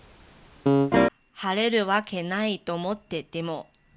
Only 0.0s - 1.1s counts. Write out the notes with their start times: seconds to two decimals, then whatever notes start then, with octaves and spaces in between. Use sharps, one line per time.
0.66 C#3
0.92 C2 G3 A#3 F4